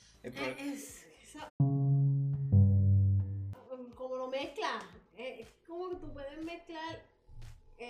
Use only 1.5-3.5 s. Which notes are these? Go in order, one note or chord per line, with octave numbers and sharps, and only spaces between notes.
C#3
G2